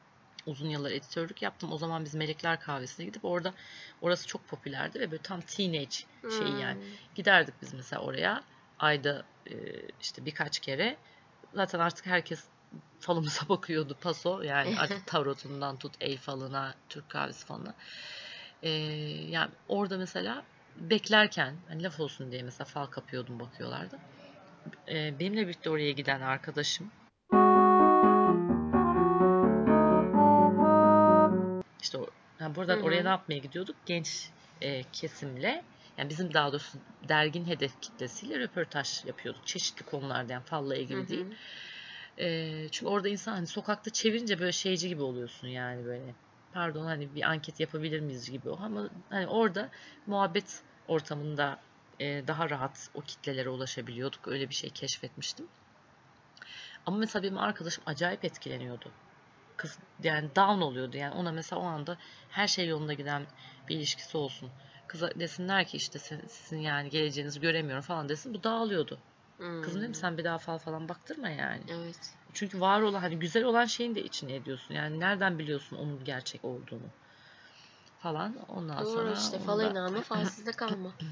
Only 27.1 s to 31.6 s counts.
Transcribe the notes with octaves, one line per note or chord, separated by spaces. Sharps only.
G#3 F#4
G#3
D#4
G#3
F3
D#2
D#2 F#4
F4
F3 F#4
F#3
D2
D2 D#4
F#3
G#2 D4
F#3
D4
G#2 D#4
G#2
F#3
F#3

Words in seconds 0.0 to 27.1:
uzun yıllar editörlük yaptım. O zaman biz Melekler Kahvesi'ne gidip orada orası çok popülerdi ve böyle tam teenage şeyi Hmm. yani. Giderdik biz mesela oraya ayda e, işte birkaç kere. Zaten artık herkes falımıza bakıyordu paso yani artık tarotundan tut el falına Türk kahvesi falına. E, yani orada mesela beklerken hani laf olsun diye mesela fal kapıyordum bakıyorlardı. E, benimle birlikte oraya giden arkadaşım